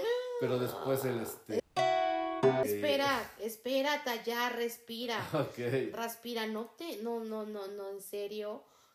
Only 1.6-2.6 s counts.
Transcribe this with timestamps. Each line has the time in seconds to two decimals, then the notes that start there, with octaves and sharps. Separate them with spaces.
1.77 E4 F#4
2.43 C3 B3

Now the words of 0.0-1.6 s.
Pero después el este...